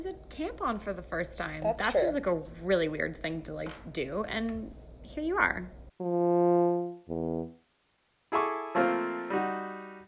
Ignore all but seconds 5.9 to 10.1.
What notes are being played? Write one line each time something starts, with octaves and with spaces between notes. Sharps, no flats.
F3
E2
E4 G#4 A4 E5 C#6 D6
F3 A3 A#3 C4 F4
G3 D#4 F#4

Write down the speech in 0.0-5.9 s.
a tampon for the first time. That's that true. seems like a really weird thing to like do, and here you are.